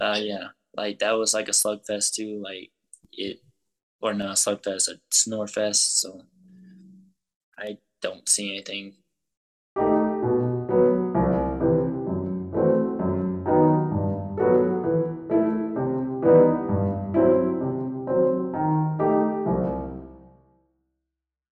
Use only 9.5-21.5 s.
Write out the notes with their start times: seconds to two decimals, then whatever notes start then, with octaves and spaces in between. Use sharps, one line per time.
9.76 A3 D#4 G4
10.22 B2
10.69 F#3 B3
11.15 C2
11.61 C3 E3
12.07 F#2
12.53 E3 A3 C4 F#4
12.99 F#2
13.46 D#3 F#3 B3 D#4
13.91 G2
14.37 F#3 B3 F#4 A4
14.84 E3
15.30 A3 E4 A4
15.76 C3
16.22 E3 G3 B3 D#4
16.69 G2
17.14 F#3 C4 E4
17.61 C3
18.07 F#3 C4
18.54 D#3
18.99 A3 D#4 G4
19.46 C2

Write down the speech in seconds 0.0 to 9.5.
Uh, yeah. Like that was like a slugfest too. Like it, or not a slugfest, a snorefest. So I don't see anything